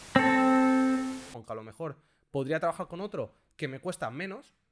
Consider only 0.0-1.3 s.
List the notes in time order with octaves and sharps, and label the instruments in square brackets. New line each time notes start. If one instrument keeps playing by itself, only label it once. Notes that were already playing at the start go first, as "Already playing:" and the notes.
[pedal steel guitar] C4 A4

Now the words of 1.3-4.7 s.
aunque a lo mejor podría trabajar con otro que me cuesta menos,